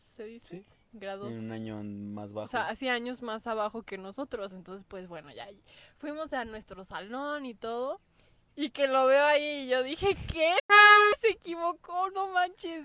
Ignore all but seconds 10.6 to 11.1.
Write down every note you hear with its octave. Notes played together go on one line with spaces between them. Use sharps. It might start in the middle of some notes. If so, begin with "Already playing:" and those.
G#4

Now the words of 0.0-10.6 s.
se dice. Sí. Grados. En un año más bajo. O sea, hacía años más abajo que nosotros. Entonces, pues bueno, ya fuimos a nuestro salón y todo. Y que lo veo ahí y yo dije, ¿qué?